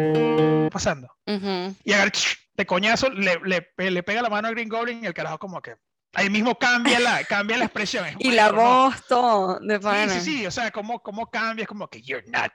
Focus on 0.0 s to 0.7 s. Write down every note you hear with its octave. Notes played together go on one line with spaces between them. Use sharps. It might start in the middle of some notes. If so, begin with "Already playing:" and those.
Already playing: D#3
A#3
D#3